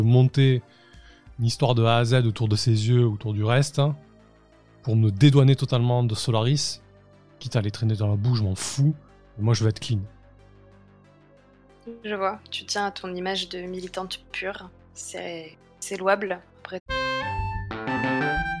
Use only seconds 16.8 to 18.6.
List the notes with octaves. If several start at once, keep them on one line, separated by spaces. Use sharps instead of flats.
C3 C5
G2 A5
G2
G2
A2
C3 A5
A2
C3
D3 G5
E3
G5